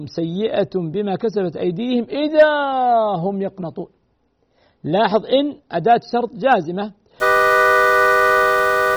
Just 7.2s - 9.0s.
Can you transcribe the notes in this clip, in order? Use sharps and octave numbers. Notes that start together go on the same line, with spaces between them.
G4 B4 D#5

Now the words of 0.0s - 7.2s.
سيئة بما كسبت أيديهم إذا هم يقنطون. لاحظ إن أداة شرط جازمة.